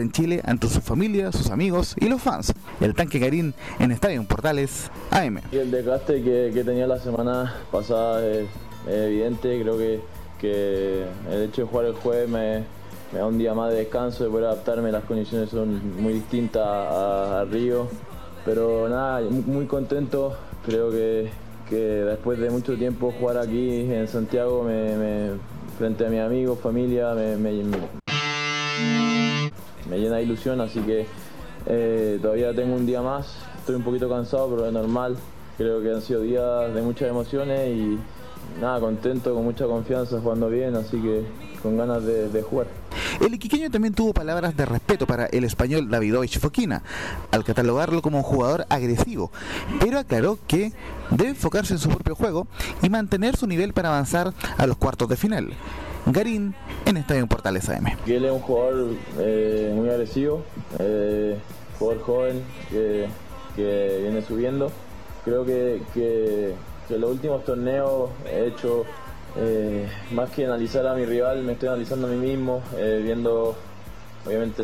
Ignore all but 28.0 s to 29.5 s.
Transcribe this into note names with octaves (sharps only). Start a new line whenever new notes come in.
D3
A#3